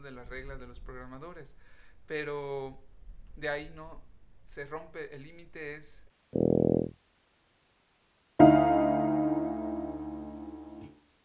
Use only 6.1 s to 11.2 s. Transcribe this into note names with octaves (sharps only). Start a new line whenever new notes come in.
E1
D2 D#4 E4 F5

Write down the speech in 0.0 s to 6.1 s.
de las reglas de los programadores, pero de ahí no se rompe, el límite es